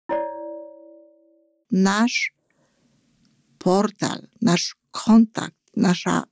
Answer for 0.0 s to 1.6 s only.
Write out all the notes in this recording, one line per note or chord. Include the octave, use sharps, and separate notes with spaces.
E4 C#5 D5